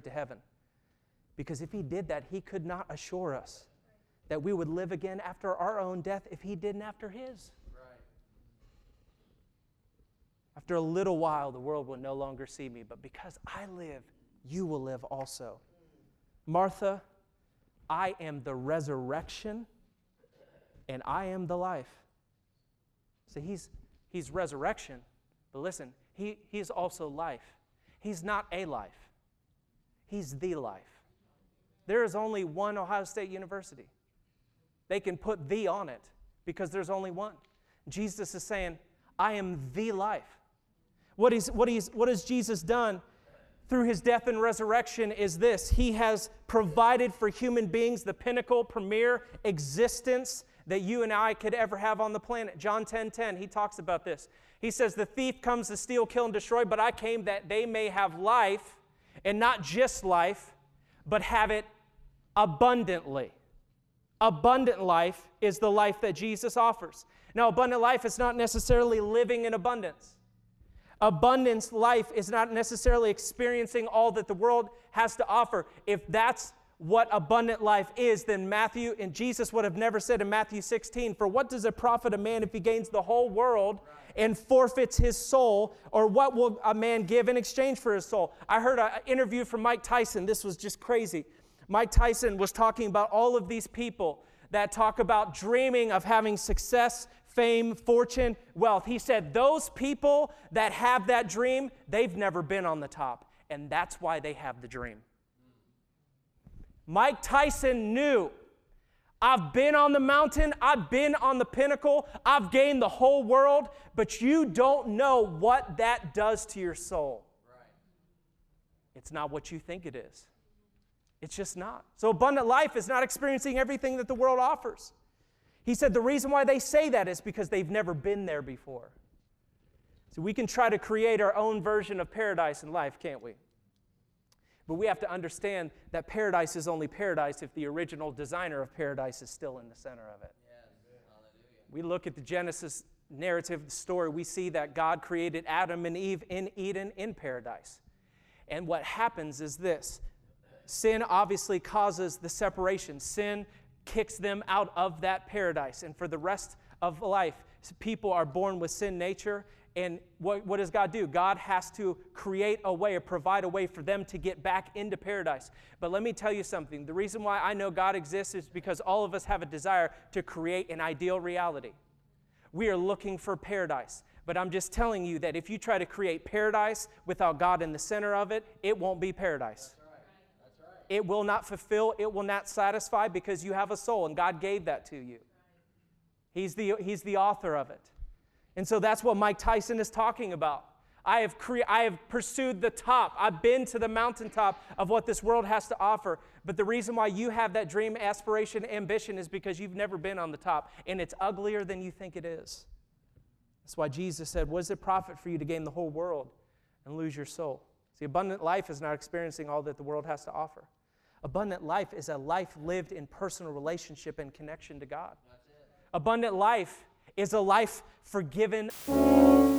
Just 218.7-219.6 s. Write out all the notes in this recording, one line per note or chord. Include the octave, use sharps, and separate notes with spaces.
D2 C#4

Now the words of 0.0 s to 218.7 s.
to heaven? Because if he did that, he could not assure us that we would live again after our own death if he didn't after his. Right. After a little while, the world will no longer see me, but because I live, you will live also. Martha, I am the resurrection and I am the life. So he's He's resurrection. But listen, he, he's also life. He's not a life, He's the life. There is only one Ohio State University. They can put the on it because there's only one. Jesus is saying, I am the life. What, he's, what, he's, what has Jesus done through his death and resurrection is this He has provided for human beings the pinnacle, premier existence that you and I could ever have on the planet. John 10 10, he talks about this. He says, The thief comes to steal, kill, and destroy, but I came that they may have life, and not just life, but have it abundantly. Abundant life is the life that Jesus offers. Now, abundant life is not necessarily living in abundance. Abundance life is not necessarily experiencing all that the world has to offer. If that's what abundant life is, then Matthew and Jesus would have never said in Matthew 16, For what does it profit a man if he gains the whole world and forfeits his soul? Or what will a man give in exchange for his soul? I heard an interview from Mike Tyson. This was just crazy. Mike Tyson was talking about all of these people that talk about dreaming of having success, fame, fortune, wealth. He said, Those people that have that dream, they've never been on the top. And that's why they have the dream. Mike Tyson knew I've been on the mountain, I've been on the pinnacle, I've gained the whole world, but you don't know what that does to your soul. Right. It's not what you think it is. It's just not. So, abundant life is not experiencing everything that the world offers. He said the reason why they say that is because they've never been there before. So, we can try to create our own version of paradise in life, can't we? But we have to understand that paradise is only paradise if the original designer of paradise is still in the center of it. Yes. We look at the Genesis narrative, the story, we see that God created Adam and Eve in Eden in paradise. And what happens is this sin obviously causes the separation, sin kicks them out of that paradise. And for the rest of life, people are born with sin nature and what, what does God do? God has to create a way or provide a way for them to get back into paradise. But let me tell you something. The reason why I know God exists is because all of us have a desire to create an ideal reality. We are looking for paradise. But I'm just telling you that if you try to create paradise without God in the center of it, it won't be paradise. That's right. That's right. It will not fulfill, it will not satisfy because you have a soul and God gave that to you. He's the, he's the author of it. And so that's what Mike Tyson is talking about. I have, cre- I have pursued the top. I've been to the mountaintop of what this world has to offer. But the reason why you have that dream, aspiration, ambition is because you've never been on the top, and it's uglier than you think it is. That's why Jesus said, What does it profit for you to gain the whole world and lose your soul? See, abundant life is not experiencing all that the world has to offer. Abundant life is a life lived in personal relationship and connection to God. Abundant life is a life forgiven